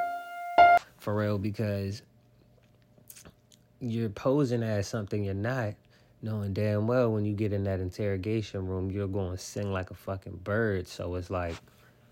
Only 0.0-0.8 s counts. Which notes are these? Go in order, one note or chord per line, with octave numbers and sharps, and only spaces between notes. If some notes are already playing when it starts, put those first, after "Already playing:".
Already playing: F5
F5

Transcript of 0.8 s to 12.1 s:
for real, because you're posing as something you're not knowing damn well when you get in that interrogation room, you're going to sing like a fucking bird. So it's like,